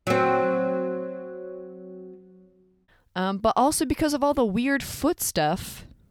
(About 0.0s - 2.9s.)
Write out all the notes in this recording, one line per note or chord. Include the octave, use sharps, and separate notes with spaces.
F#3 C4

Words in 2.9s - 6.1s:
um, but also because of all the weird foot stuff